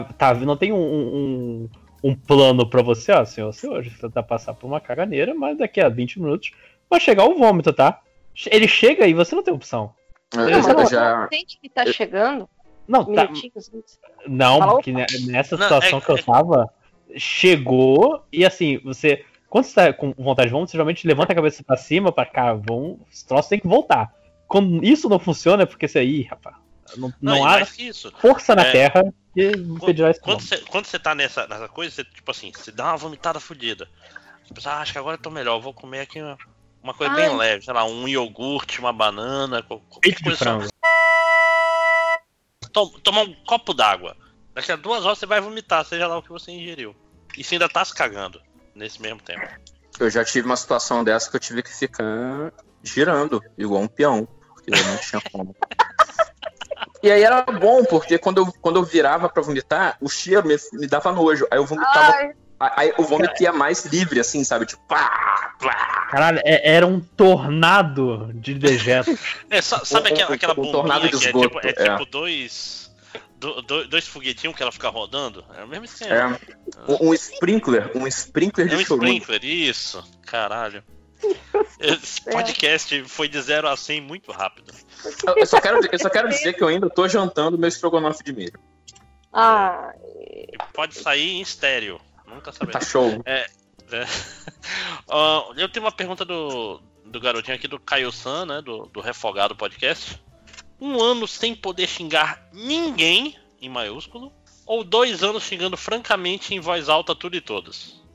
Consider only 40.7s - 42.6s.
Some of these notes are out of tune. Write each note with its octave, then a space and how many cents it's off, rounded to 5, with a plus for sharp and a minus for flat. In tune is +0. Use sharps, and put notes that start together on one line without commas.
E5 +0 B5 +0